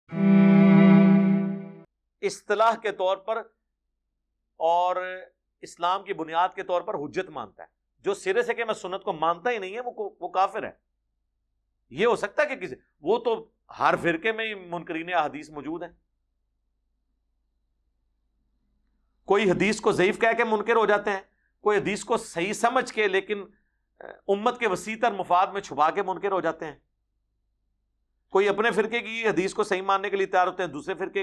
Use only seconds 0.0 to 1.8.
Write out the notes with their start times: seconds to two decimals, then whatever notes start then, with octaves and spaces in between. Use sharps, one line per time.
0.14 E3 G3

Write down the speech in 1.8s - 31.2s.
اصطلاح کے طور پر اور اسلام کی بنیاد کے طور پر حجت مانتا ہے۔ جو سرے سے کہ میں سنت کو مانتا ہی نہیں ہے، وہ وہ کافر ہے۔ یہ ہو سکتا ہے کہ کسی وہ تو ہر فرقے میں ہی منکرین حدیث موجود ہیں۔ کوئی حدیث کو ضعیف کہہ کے منکر ہو جاتے ہیں، کوئی حدیث کو صحیح سمجھ کے لیکن امت کے وسیع تر مفاد میں چھپا کے منکر ہو جاتے ہیں۔ کوئی اپنے فرقے کی حدیث کو صحیح ماننے کے لیے تیار ہوتے ہیں، دوسرے فرقے